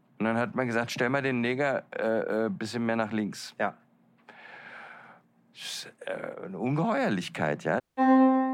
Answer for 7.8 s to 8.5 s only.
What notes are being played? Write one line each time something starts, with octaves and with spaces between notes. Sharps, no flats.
C4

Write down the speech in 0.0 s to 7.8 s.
Und dann hat man gesagt, stell mal den Neger äh, äh, bisschen mehr nach links. ja. Das ist, äh, eine Ungeheuerlichkeit, ja.